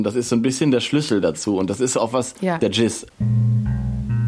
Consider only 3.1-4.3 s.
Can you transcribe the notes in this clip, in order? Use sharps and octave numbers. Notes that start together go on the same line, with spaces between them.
A#2 G#3
B1
A#2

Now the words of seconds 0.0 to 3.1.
Das ist so ein bisschen der Schlüssel dazu. Und das ist auch was, Ja. der Jizz.